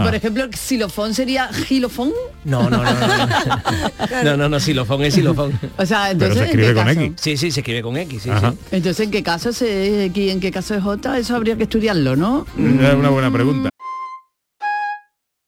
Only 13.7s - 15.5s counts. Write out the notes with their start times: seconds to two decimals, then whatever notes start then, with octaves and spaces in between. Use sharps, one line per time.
13.81 C6
14.61 G#5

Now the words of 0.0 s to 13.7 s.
por ejemplo, xilofón sería gilofón. No, no, no, no. No, no, no, no, xilofón es xilofón. O sea, Pero entonces se ¿en escribe qué con caso? X. Sí, sí, se escribe con X, sí, Ajá. sí. Entonces, ¿en qué caso es X, en qué caso es J? Eso habría que estudiarlo, ¿no? Una buena pregunta.